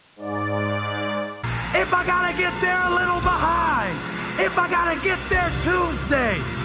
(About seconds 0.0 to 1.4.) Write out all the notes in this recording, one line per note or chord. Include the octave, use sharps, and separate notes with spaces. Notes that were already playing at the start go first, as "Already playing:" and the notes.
G#2 D5